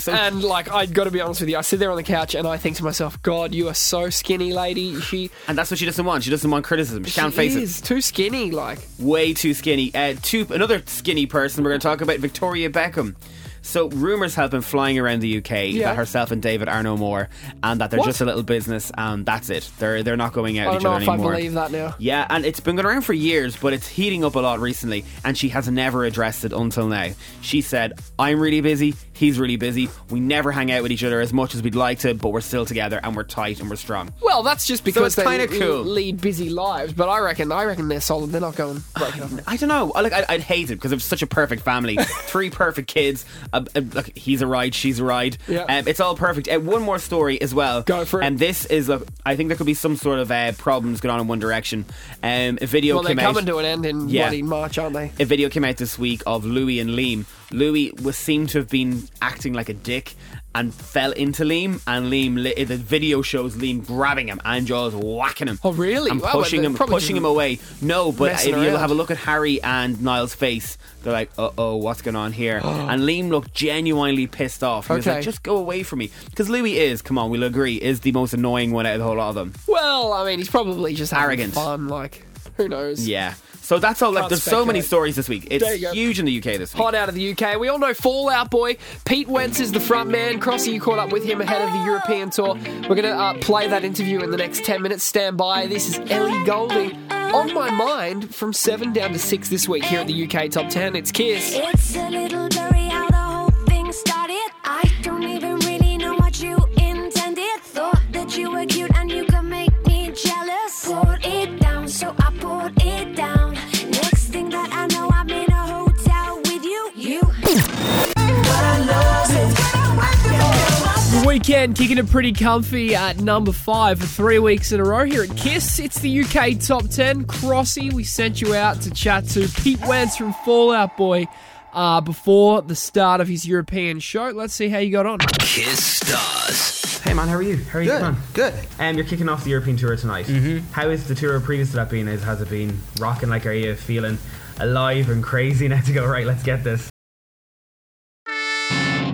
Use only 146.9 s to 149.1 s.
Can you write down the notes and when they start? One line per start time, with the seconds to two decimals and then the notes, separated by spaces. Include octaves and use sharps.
148.27 D4 A4
148.71 F2 C#3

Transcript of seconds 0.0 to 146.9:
So And like, I've got to be honest with you, I sit there on the couch and I think to myself, God, you are so skinny, lady. She, and that's what she doesn't want. She doesn't want criticism. She, can't she face is too skinny. Like. Way too skinny. Uh, two, another skinny person. We're going to talk about Victoria Beckham. So rumors have been flying around the UK Yeah. that herself and David are no more, and that they're What? just a little business, and that's it. They're they're not going out I each other if I believe that now. Yeah, and it's been going around for years, but it's heating up a lot recently, and she has never addressed it until now. She said, I'm really busy, he's really busy, we never hang out with each other as much as we'd like to, but we're still together and we're tight and we're strong. Well, that's just because it's they kinda cool. lead busy lives. But I reckon, I reckon they're solid. They're not going breaking up. I don't know. I Like I, I'd hate it because it was such a perfect family, three perfect kids. Uh, uh, look, he's a ride, she's a ride. Yeah. um, it's all perfect. Uh, one more story as well. Go for it. And this is, look, I think there could be some sort of uh, problems going on in One Direction. Um, a video Well, they're came out. coming to an end in Yeah. what in March, aren't they? a video came out this week of Louis and Liam. Louis was seemed to have been acting like a dick and fell into Liam, and Liam. li- The video shows Liam grabbing him and Jaws whacking him. Oh, really? And Well, pushing they him, pushing him away. No, but if around. have a look at Harry and Niall's face, they're like, "Uh oh, what's going on here?" and Liam looked genuinely pissed off. He was like, "Just go away from me," because Louis is, come on, we'll agree, is the most annoying one out of the whole lot of them. Well, I mean, he's probably just Arrogant. fun. Like, who knows? Yeah. So that's all. Like, there's so many stories this week. It's There you go. huge in the UK this week. Hot out of the UK. We all know Fall Out Boy. Pete Wentz is the front man. Crossy, you caught up with him ahead of the European tour. We're going to uh, play that interview in the next 10 minutes. Stand by. This is Ellie Goulding. On my mind from 7 down to 6 this week here at the UK Top 10. It's Kiss. It's a little blurry weekend kicking it pretty comfy at number 5 for three weeks in a row here at Kiss. It's the UK Top 10. Crossy, we sent you out to chat to Pete Wentz from Fall Out Boy. Uh, before the start of his European show, let's see how you got on. Kiss Stars. Hey man, how are you? How are you Good, doing? good. Um, you're kicking off the European tour tonight. Mm-hmm. How is the tour previous to that been? Is has it been rocking? Like, are you feeling alive and crazy now to go right? Let's get this.